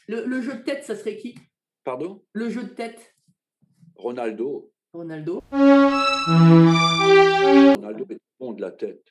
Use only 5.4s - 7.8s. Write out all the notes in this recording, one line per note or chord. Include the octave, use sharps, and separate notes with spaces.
C#4
E6
E3
D6
G4
C#4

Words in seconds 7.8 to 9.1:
Ronaldo est bon de la tête.